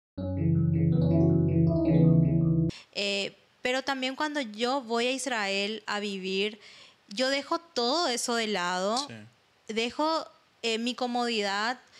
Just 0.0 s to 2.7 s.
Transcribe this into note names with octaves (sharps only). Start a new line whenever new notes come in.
F#2 C#4
C#3 E3
F#2
C#3 E3
F#2 B3
C#4
C#3 E3 E4
F#4
F#2
C#3 E3
D#2 E4
D#4
C#3 E3 C#4
B3
D#2
C#3 E3
D#2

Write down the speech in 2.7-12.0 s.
eh, pero también cuando yo voy a Israel a vivir, yo dejo todo eso de lado, dejo eh, mi comodidad,